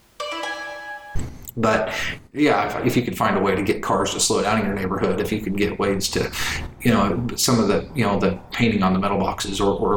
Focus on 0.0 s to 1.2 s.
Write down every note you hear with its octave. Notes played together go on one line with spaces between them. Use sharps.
D5
E4
G#5